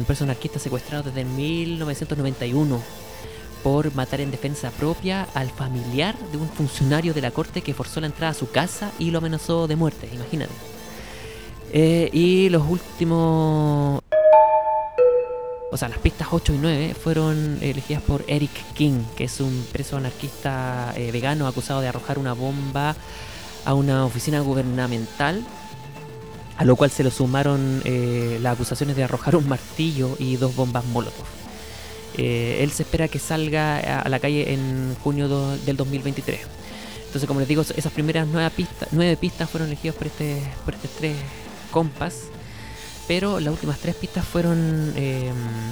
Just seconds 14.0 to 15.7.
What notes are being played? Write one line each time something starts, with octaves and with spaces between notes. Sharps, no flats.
D#5
A5
B4